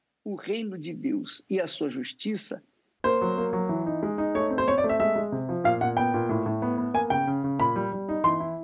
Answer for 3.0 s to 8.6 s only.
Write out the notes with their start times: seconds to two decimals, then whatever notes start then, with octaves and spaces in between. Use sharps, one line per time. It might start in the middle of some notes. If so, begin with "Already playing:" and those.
3.04 A#3 C5
3.22 F#3
3.38 A#3
3.53 F#3
3.69 E3
3.86 D#4
4.03 G#3
4.18 D#4
4.35 A3 C#5
4.50 C4
4.58 C5
4.68 C4 C#5
4.78 D5
4.84 A3
4.89 E5
5.00 G#3 E5
5.16 G#3
5.32 C3
5.49 F3
5.64 A#2 F5
5.81 A#2 F#5
5.97 B3 G5
6.14 A#2
6.29 A2
6.46 A2
6.62 B3
6.78 B3
6.94 A#3 G#5
7.10 C#3 G5
7.27 C#3
7.44 C#3
7.59 A#2 B5
7.76 G3
7.93 G3
8.09 D#4
8.24 E3 C6
8.40 E4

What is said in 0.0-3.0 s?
o reino de Deus e a sua justiça,